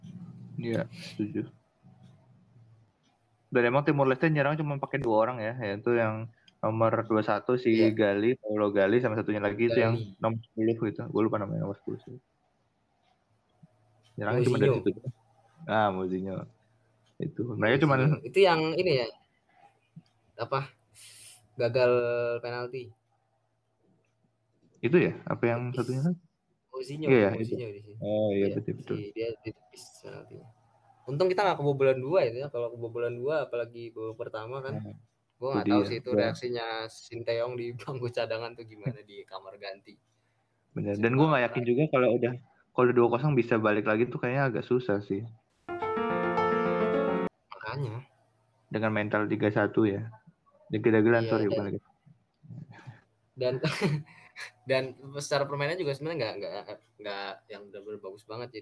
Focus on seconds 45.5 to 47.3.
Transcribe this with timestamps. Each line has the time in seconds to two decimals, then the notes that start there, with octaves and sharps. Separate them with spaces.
45.69 F4
45.82 A4
45.97 A#3
46.10 F3
46.23 F4
46.37 A4
46.51 A#3
46.65 F3
46.80 A3
46.94 C#4
47.08 F#3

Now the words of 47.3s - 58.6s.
Makanya. Dengan mental 3-1 ya. Degil-degilan Iya, sorry bukan lagi. Dan dan secara permainan juga sebenarnya nggak nggak nggak yang benar-benar bagus banget.